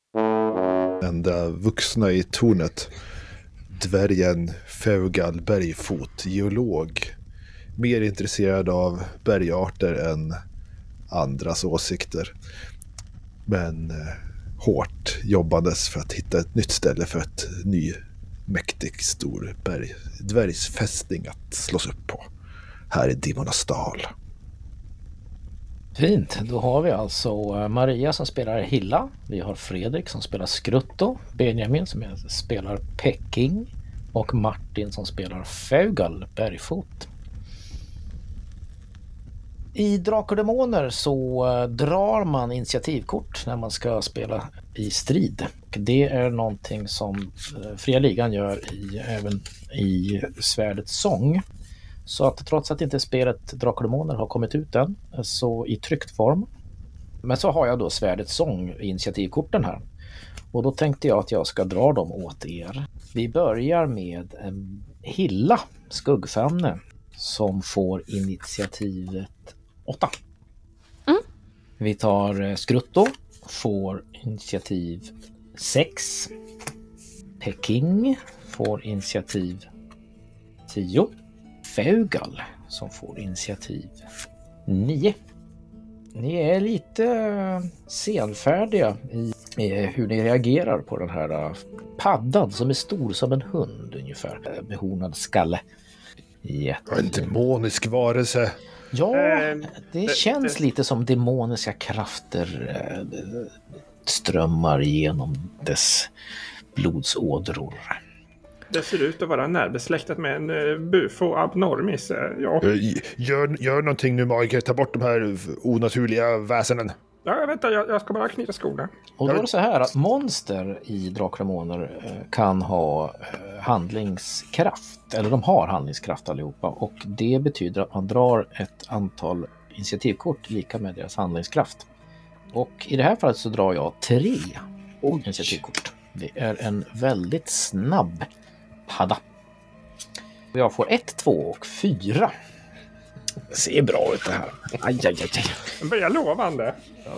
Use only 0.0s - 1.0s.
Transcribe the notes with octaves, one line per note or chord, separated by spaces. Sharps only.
A2
F#2